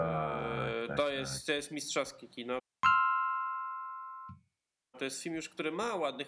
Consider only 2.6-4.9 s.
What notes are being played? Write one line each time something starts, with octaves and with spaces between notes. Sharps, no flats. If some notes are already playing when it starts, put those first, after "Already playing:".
C6 E6 F6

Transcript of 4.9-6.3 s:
To jest film już, który ma ładnych